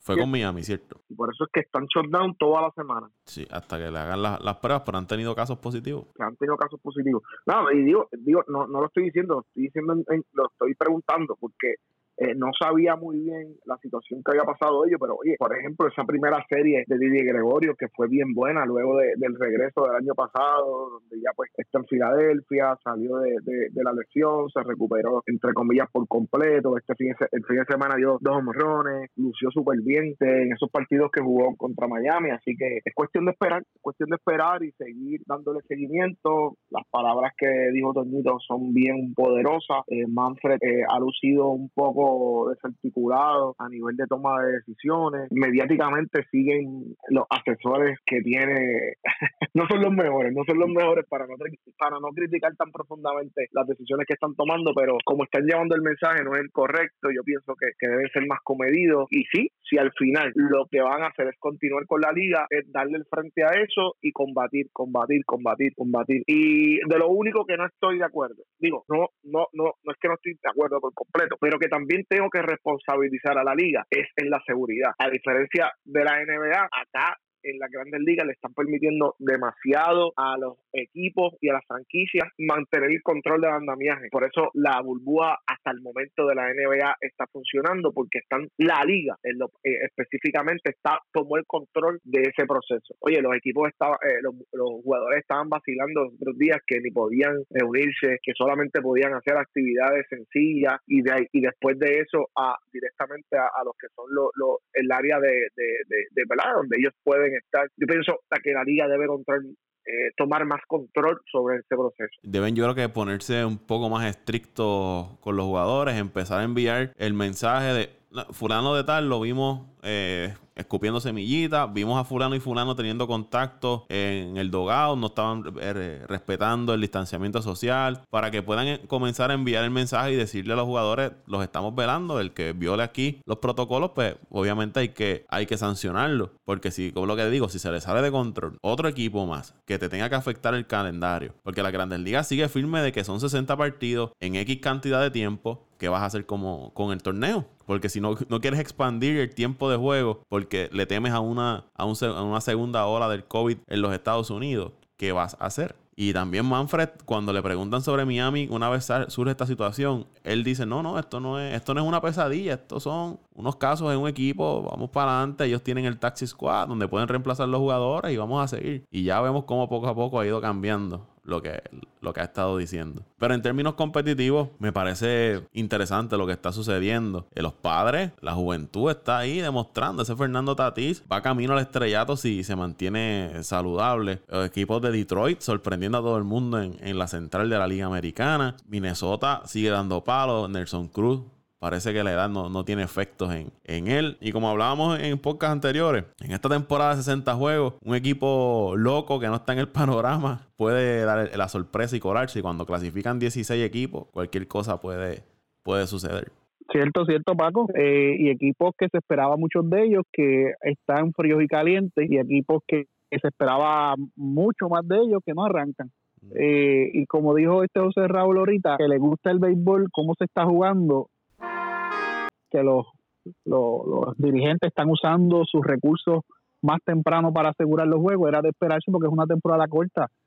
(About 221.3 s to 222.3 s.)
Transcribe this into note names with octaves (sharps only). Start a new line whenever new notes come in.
G3 A#3 F4
A#3 D#4 G4 G#4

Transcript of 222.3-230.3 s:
que los, los, dirigentes están usando sus recursos más temprano para asegurar los juegos, era de esperarse porque es una temporada corta.